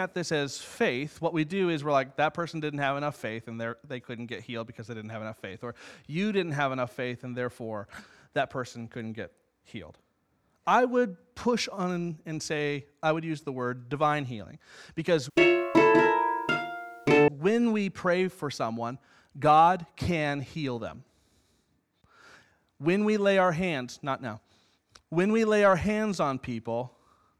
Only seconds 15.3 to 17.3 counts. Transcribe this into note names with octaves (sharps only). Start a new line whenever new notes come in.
F4 C#5 E5
E4 A4
E4 A#4
F5
D3 A4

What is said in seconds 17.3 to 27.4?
when we pray for someone, God can heal them. When we lay our hands, not now, when we lay our hands on people,